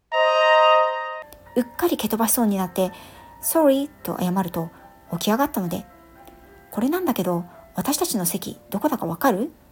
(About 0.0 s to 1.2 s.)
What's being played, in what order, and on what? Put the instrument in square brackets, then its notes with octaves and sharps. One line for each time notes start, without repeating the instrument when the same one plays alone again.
[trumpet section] C5 D#5 [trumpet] A#5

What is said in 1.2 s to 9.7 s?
うっかり蹴飛ばしそうになって「Sorry」と謝ると 起き上がったので「これなんだけど私たちの席どこだかわかる?」